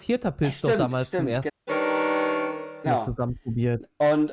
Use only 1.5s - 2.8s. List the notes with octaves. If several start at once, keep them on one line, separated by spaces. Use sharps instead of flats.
D#3 G3 D4 A#4 B4 C#5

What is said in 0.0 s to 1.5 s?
Hirterpilz doch damals stimmt, zum ersten